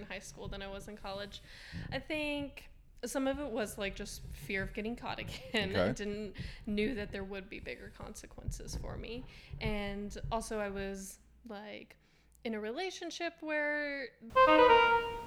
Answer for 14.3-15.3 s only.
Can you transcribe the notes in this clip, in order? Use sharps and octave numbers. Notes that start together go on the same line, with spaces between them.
C5
D#4
B4
A#4